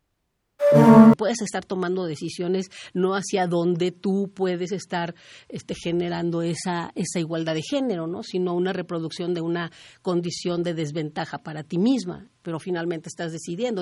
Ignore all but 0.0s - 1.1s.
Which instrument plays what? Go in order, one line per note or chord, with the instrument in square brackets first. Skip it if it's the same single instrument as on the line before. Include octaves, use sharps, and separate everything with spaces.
[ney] D5
[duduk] D3 [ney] A#3
[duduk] A3